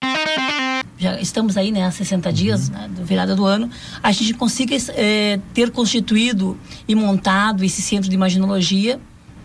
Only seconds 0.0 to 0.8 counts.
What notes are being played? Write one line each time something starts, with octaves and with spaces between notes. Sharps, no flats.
C4
D#4
D#4
C4
D4
C4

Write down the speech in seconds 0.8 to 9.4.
já estamos aí, né, 60 dias uhum. né, da virada do ano, a gente consiga é, ter constituído e montado esse centro de imaginologia,